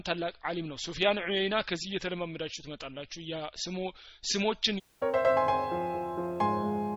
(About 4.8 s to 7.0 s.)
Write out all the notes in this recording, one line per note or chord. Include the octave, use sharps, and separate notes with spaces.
C4 A#4 C#5
C5 E5
C4 C5 E5
G#5 C6
C4 G#5 C6
F3
F3
F3
G#2 G#5 C6
G#3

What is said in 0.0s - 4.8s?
ታላቅ አሊም ነው። ሱፊያን ዑየይና ከዚህ እየተለማመዳችሁ ትመጣላችሁ ስሞችን